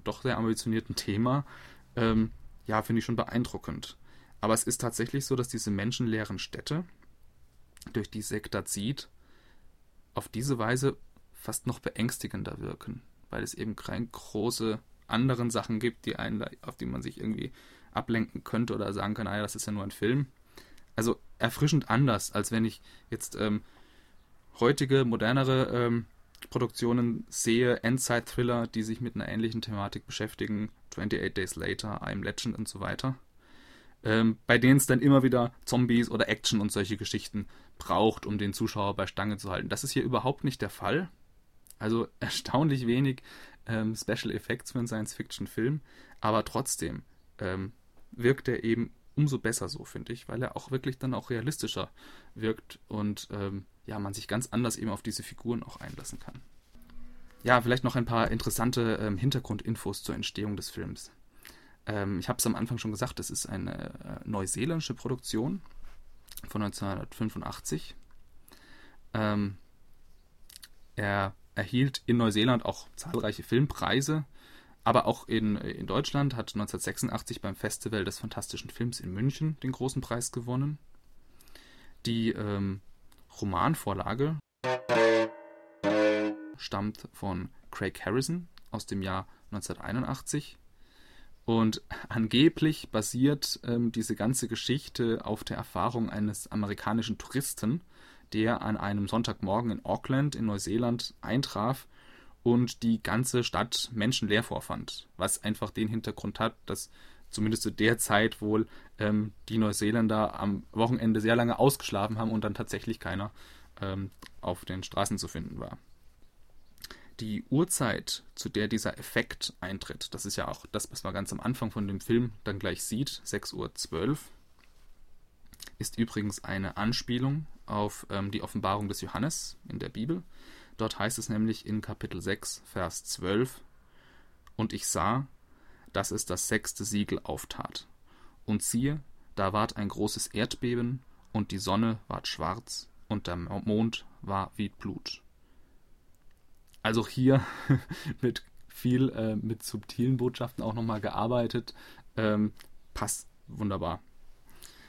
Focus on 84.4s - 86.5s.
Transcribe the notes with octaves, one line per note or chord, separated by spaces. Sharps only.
B2
A#2
A2
G2
G#2